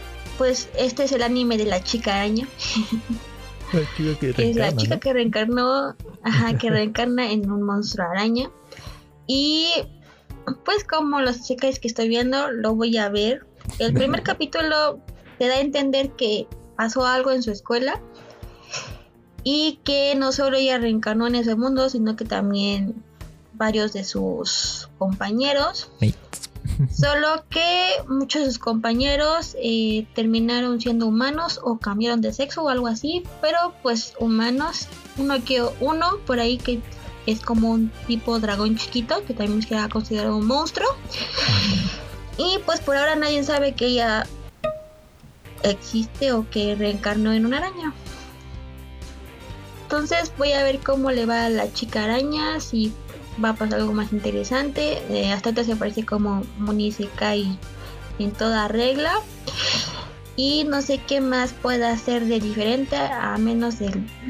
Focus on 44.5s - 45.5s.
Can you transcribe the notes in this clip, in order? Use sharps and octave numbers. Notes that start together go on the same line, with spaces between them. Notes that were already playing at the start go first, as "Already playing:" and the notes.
D#5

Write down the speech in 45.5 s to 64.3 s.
existe o que reencarnó en una araña. Entonces voy a ver cómo le va a la chica araña, si va a pasar algo más interesante. Eh, hasta ahorita se parece como Munisekai en toda regla. Y no sé qué más pueda hacer de diferente a menos del